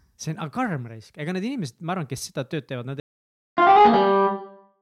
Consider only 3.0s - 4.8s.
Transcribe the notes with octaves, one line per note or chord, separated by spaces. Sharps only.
F4
G4
G#4
A#3
G3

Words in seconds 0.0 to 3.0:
see on, aga karm raisk, ega need inimesed, ma arvan, kes seda tööd teevad, nad